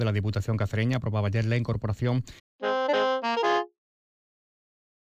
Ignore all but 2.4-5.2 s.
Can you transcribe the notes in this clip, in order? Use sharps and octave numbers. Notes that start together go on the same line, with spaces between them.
G#3 C4
D4
G#3 C4
A#3
A#4
F4 G#4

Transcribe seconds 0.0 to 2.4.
de la Diputación Cacereña aprobaba ayer la incorporación